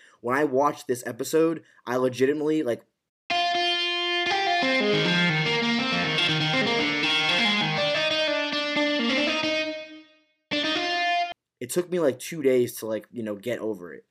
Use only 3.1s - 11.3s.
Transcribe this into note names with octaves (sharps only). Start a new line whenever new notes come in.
F4
F4
F4
G4
F4
C4
G#3
D#3
F3
D#3
A#3
A#3
C4
F3
D#3
F3
D#3
D#3
C4
G#3
A#3
D3
D#3
F3
A#3
G#3
D#3
D4
D#4
D#4
D4
D4
D4
A#3
C4
D4
D#4
D#4
D4
D#4
F4